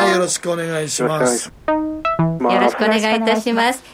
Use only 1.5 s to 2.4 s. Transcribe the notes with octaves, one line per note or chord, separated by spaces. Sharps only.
D#4
E5
E3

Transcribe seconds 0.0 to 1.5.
はいよろしくお願いします。